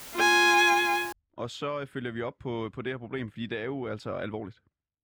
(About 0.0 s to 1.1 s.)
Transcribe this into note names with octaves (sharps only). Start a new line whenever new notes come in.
F4 G#5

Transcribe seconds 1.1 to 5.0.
Og så øh, følger vi op på, på det her problem, fordi det er jo altså alvorligt.